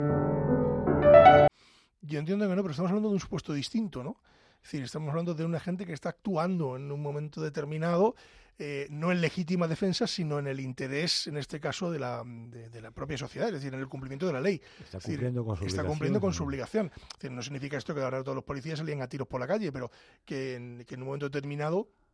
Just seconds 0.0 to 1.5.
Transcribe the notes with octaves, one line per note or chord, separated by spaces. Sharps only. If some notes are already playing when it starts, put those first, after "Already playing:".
Already playing: D3
E1
B3
D2
D5
E5
D3 F#5